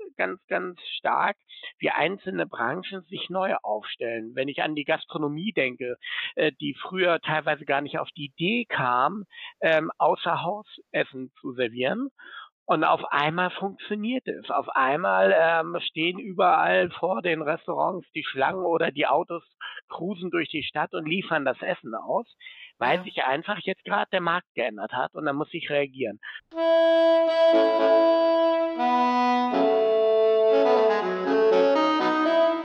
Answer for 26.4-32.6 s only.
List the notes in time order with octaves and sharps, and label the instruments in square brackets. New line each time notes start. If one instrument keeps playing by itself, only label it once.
[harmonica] E4
E4
A3 C#4 E4
A3 C#4 E4
B3
C#3 F#3 A3
C#4
B3
A3
G#3
F#3
C#3 F#3 A3
F#3 A3 C#4
D#4
F#3 B3 D#4
E4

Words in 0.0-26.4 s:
ganz, ganz stark, wie einzelne Branchen sich neu aufstellen. Wenn ich an die Gastronomie denke, äh, die früher teilweise gar nicht auf die Idee kam, ähm, außer Hausessen zu servieren und auf einmal funktioniert es. Auf einmal ähm, stehen überall vor den Restaurants die Schlangen oder die Autos cruisen durch die Stadt und liefern das Essen aus weil ja. sich einfach jetzt gerade der Markt geändert hat und dann muss ich reagieren.